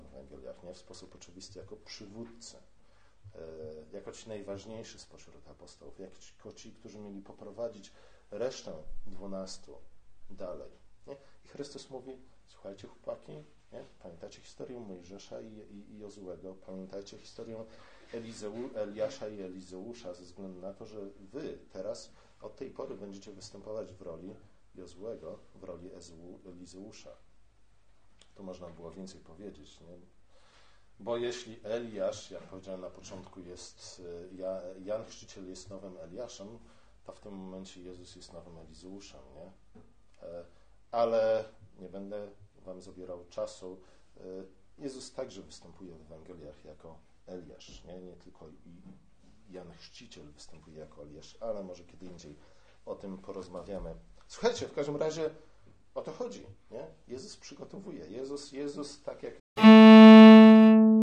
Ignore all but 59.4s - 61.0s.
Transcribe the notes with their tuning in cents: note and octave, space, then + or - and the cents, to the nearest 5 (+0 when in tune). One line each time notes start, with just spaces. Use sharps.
A3 +0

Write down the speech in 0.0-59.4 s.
w Ewangeliach nie w sposób oczywisty jako przywódcy, e, jako ci najważniejsi spośród apostołów, jako ci, którzy mieli poprowadzić resztę dwunastu dalej. Nie? I Chrystus mówi, słuchajcie chłopaki, nie? pamiętacie historię Mojżesza i, i, i Jozułego, pamiętajcie historię Elizeu, Eliasza i Elizeusza ze względu na to, że wy teraz od tej pory będziecie występować w roli Jozłego, w roli Elizeusza. Tu można było więcej powiedzieć. Nie? Bo jeśli Eliasz, jak powiedziałem na początku, jest, e, Jan Chrzciciel jest nowym Eliaszem, to w tym momencie Jezus jest nowym Elizeuszem. Nie? Ale nie będę Wam zabierał czasu. E, Jezus także występuje w Ewangeliach jako Eliasz, nie, nie tylko Jan Chrzciciel występuje jako Eliasz, ale może kiedy indziej o tym porozmawiamy. Słuchajcie, w każdym razie o to chodzi. Nie? Jezus przygotowuje. Jezus, Jezus, tak jak